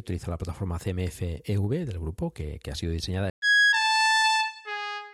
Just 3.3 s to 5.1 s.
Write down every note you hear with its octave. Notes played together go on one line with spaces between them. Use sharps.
G#6
A5
G#4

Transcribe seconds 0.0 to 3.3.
utiliza la plataforma CMF-EV del grupo, que, ha sido diseñada